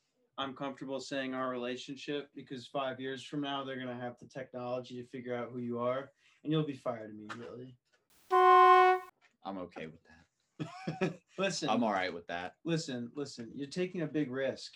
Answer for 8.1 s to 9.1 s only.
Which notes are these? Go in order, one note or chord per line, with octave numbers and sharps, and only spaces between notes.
F#4 C6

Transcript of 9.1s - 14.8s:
I'm okay with that. Listen, I'm all right with that. listen, listen. You're taking a big risk.